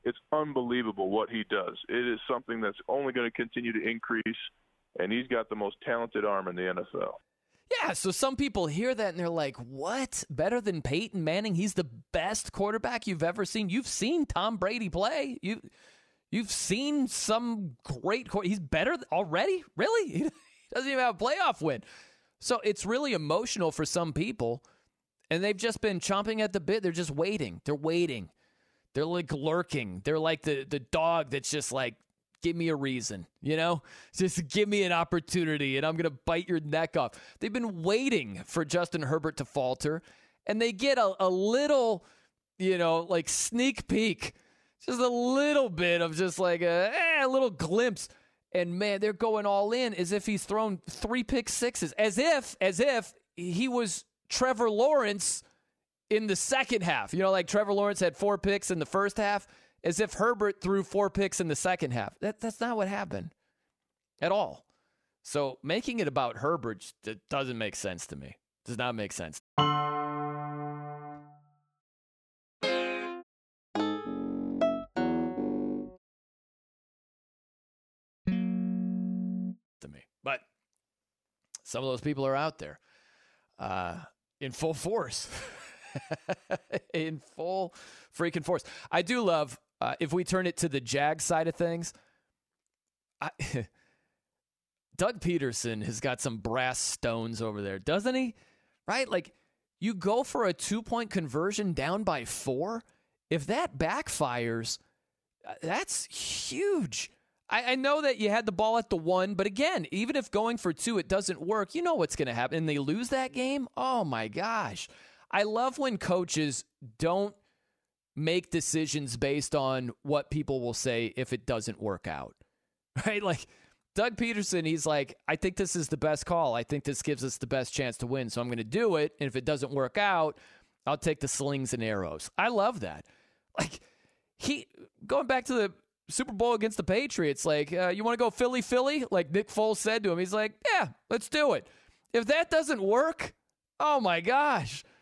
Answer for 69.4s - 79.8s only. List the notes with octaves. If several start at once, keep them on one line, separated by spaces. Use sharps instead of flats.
D3 C6 E6 F#7
G#3 C4 F4 C5
G#2 G#4 A4
F#1
E5
E2 F#3
G1
F#3 A#3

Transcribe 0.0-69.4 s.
It's unbelievable what he does. It is something that's only going to continue to increase, and he's got the most talented arm in the NFL. Yeah, so some people hear that and they're like, "What? Better than Peyton Manning? He's the best quarterback you've ever seen. You've seen Tom Brady play. You you've seen some great he's better already? Really? He doesn't even have a playoff win." So it's really emotional for some people and they've just been chomping at the bit. They're just waiting. They're waiting. They're like lurking. They're like the the dog that's just like give me a reason, you know? Just give me an opportunity and I'm going to bite your neck off. They've been waiting for Justin Herbert to falter and they get a, a little, you know, like sneak peek, just a little bit of just like a, eh, a little glimpse. And man, they're going all in as if he's thrown three pick sixes, as if, as if he was Trevor Lawrence in the second half. You know, like Trevor Lawrence had four picks in the first half, as if Herbert threw four picks in the second half. That, that's not what happened at all. So making it about Herbert doesn't make sense to me. Does not make sense